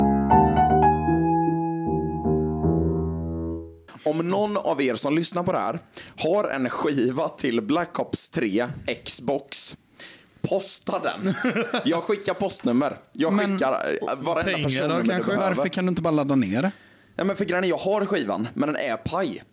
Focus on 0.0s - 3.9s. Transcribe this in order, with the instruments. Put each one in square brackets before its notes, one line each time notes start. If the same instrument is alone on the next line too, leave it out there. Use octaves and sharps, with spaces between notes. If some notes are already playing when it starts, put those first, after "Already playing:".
Already playing: [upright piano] C#2 G#5
D#2 F#5 A5
F#5
D#2 F#5
G#5
E3
E3
D#2
D#2
E2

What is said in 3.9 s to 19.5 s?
Om någon av er som lyssnar på det här har en skiva till Black Ops 3 Xbox, Posta den. Jag skickar postnummer. Jag Men- skickar eh, varenda personnummer du behöver. Varför kan du inte bara ladda ner Ja, men för grejen är, jag har skivan, men den är paj.